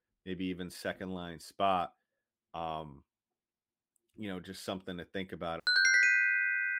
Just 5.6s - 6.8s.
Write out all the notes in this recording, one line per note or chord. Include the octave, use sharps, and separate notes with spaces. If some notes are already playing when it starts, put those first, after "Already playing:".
F#6
G6
C7
B6
D#7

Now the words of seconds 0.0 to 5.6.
maybe even second line spot. Um, you know, just something to think about.